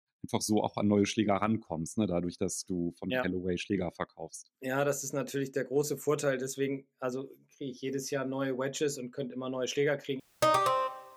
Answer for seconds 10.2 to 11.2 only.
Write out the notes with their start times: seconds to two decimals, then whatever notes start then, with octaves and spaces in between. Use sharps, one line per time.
10.42 D#4
10.54 G4
10.66 C4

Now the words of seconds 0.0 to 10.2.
einfach so auch an neue Schläger rankommst, ne? dadurch, dass du von ja. Callaway Schläger verkaufst. Ja, das ist natürlich der große Vorteil. Deswegen, also kriege ich jedes Jahr neue Wedges und könnte immer neue Schläger kriegen.